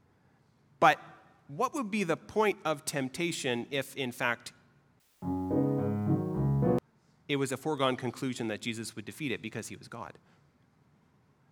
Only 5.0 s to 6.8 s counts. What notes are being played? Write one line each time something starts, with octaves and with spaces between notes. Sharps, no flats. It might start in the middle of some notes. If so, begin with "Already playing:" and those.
F#2
C#3 G#3 B3 D#4
G#2
D#3 F#3
C#2
B2 F#3 B3 F4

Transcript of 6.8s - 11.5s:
it was a foregone conclusion that Jesus would defeat it because he was God?